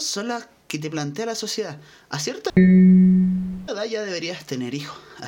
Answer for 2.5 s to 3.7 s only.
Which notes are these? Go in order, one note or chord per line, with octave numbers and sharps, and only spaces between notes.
F#3